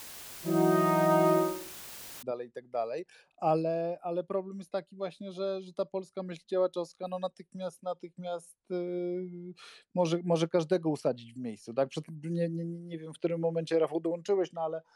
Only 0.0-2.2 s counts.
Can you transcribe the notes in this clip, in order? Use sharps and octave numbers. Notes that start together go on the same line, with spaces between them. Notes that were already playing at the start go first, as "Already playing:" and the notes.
E3 F#3 D#4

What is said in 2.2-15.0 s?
dalej, i tak dalej, ale, ale problem jest taki właśnie, że, że ta polska myśl działaczowska no natychmiast, natychmiast yy, może, może każdego usadzić w miejscu, tak? Nie, nie, nie wiem, w którym momencie Rafał dołączył no ale,